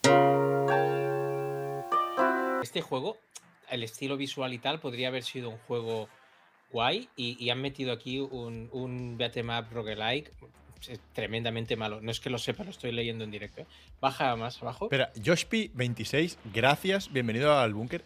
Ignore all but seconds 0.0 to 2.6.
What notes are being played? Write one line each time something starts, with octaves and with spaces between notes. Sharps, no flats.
C#3 F4 A#4
C#5 G5 A5
D5 D#5
C4 E4 F#4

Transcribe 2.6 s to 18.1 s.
este juego, el estilo visual y tal, podría haber sido un juego guay y, y han metido aquí un, un beat'em up roguelike tremendamente malo. No es que lo sepa, lo estoy leyendo en directo. ¿eh? Baja más abajo. Espera, Joshpi26, gracias, bienvenido al búnker.